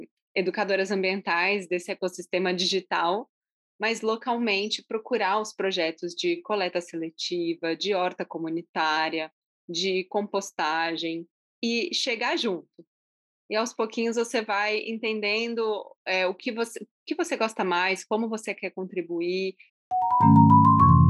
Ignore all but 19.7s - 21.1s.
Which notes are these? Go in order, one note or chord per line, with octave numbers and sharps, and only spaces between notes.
F#5
A#5
B5
G#2 D#3 F#3 A3 C#4 A#5
A#5
B5
C6
F2 C3 E3 C#6
C6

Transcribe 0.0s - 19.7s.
educadoras ambientais desse ecossistema digital, mas localmente procurar os projetos de coleta seletiva, de horta comunitária, de compostagem e chegar junto e aos pouquinhos você vai entendendo é, o que você, o que você gosta mais, como você quer contribuir